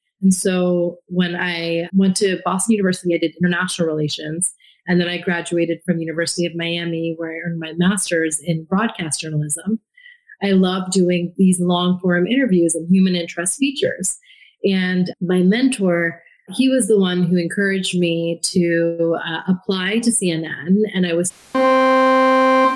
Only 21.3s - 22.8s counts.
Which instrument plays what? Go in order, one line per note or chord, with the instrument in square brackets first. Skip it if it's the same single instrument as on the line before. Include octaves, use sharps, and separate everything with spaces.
[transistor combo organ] C4